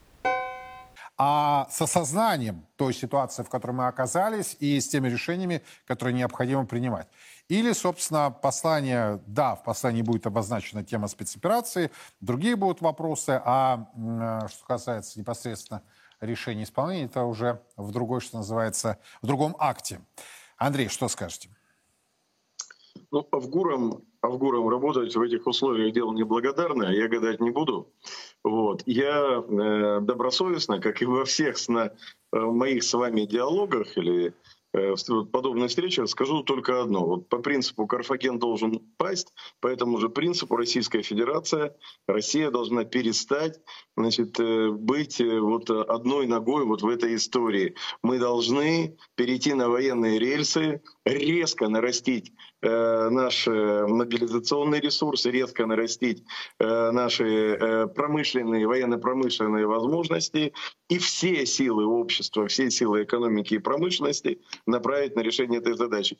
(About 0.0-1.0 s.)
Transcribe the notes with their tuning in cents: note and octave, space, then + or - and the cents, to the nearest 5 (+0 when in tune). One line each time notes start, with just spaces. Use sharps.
C5 -25 F#5 +35